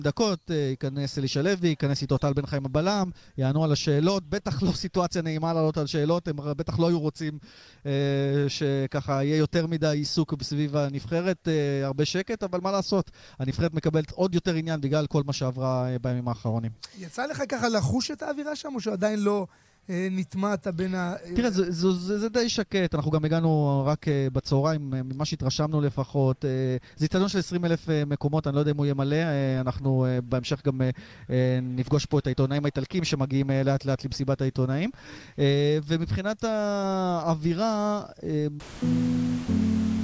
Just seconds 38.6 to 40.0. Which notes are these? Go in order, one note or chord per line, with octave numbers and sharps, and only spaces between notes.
A2 E3 B3
F#2 F#3 A3 C4